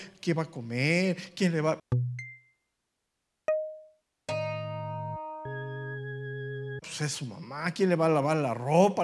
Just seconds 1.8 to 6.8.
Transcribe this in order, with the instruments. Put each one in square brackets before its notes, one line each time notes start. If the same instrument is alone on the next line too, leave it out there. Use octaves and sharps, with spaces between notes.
[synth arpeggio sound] B2
C7
D#5
[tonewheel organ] A2 D#3 [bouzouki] D#4
[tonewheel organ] C3 G#4 G#6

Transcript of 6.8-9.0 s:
Pues es su mamá, ¿quién le va a lavar la ropa?